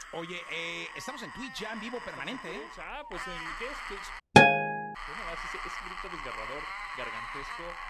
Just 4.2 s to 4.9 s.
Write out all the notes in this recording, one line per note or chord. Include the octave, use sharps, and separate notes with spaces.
G#5